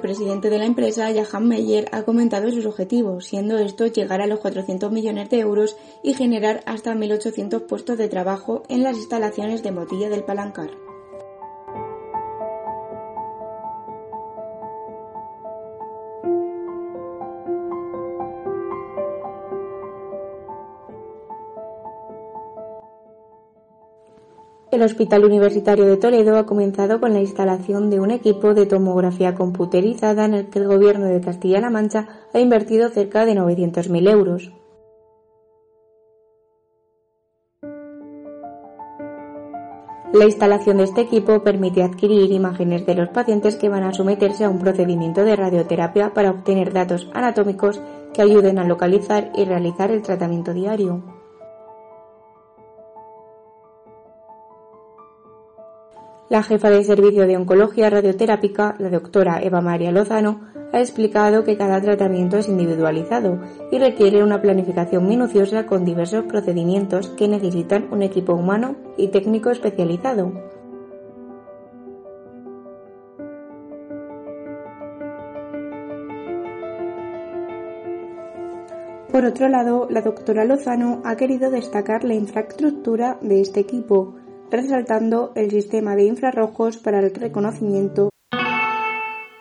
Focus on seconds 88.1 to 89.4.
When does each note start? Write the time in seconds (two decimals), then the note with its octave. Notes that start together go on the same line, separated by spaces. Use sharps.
88.33 B3
88.39 F#4
88.45 A4